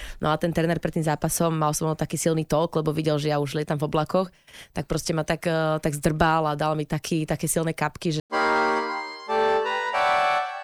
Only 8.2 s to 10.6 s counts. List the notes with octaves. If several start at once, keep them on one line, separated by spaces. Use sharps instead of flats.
A#3 D#4 G4 C#5 B5 C6
C6
A3 G4 A4 D5 A5
B4 A#5
C#5 D5 E5 F#5 G5 A5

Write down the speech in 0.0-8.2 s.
No a ten tréner pred tým zápasom mal som taký silný tok, lebo videl, že ja už lietam v oblakoch, tak proste ma tak, eh, tak zdrbal a dal mi taký, také silné kapky, že